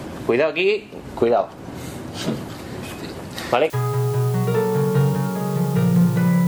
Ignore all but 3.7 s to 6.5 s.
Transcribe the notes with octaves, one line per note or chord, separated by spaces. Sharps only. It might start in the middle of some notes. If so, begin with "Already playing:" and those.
B2 G#4
B2
B2
F#3
A#4
A#3 A4
C#3
C#3 A#4
C#3
G#3
F3
A#2 A#4
F3
G3 B4